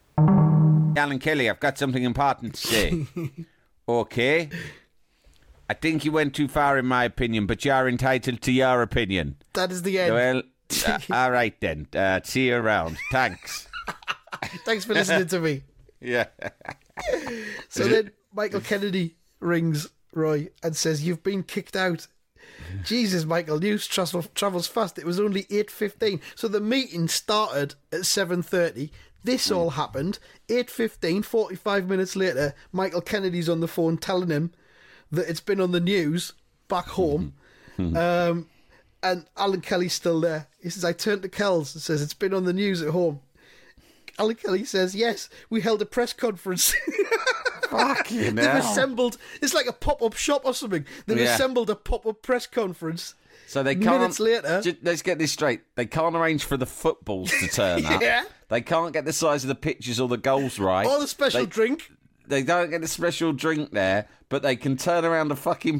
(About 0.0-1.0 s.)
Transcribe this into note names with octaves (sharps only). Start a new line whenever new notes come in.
D#3
G3
D#3